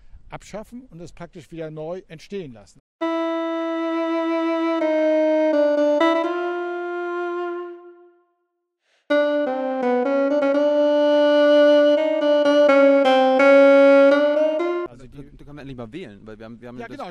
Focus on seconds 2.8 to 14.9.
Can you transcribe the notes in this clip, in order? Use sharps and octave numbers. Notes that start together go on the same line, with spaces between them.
E4
D#4
D4
D4
E4
E4
F4
D4
C4
B3
C#4
D4
C#4
D4
D#4
D4
D4
C#4
C4
C#4
D4
D#4
F4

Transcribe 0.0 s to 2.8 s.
abschaffen und es praktisch wieder neu entstehen lassen.